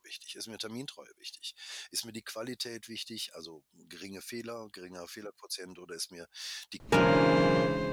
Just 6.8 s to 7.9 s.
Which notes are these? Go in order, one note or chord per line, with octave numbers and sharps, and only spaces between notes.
B1 C#3 E3 G#3 D4 A#4 C5 G#5